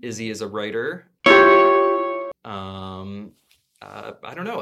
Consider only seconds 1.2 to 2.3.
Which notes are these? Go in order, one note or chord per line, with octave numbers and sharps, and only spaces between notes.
E4 F4 G4 C#5